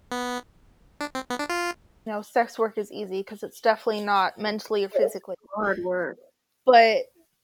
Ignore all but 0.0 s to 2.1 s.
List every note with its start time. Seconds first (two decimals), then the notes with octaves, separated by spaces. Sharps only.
0.12 B3
1.01 D4
1.15 C4
1.30 B3
1.39 D4
1.50 F4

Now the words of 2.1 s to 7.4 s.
know, sex work is easy because it's definitely not mentally or physically Hard work. but